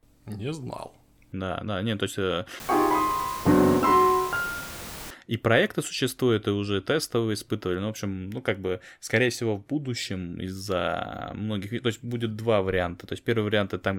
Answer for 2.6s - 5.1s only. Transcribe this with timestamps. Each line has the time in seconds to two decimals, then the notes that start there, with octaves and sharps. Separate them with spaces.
2.69 D#4 F4 G4 G#4 G5 C#6
2.91 B5 C6 D#6
3.45 F#1 E2 F#3 C4 D4
3.83 F#4 B5 C6 E6
4.33 F6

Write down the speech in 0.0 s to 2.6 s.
Не знал. Да, да, нет, то есть э,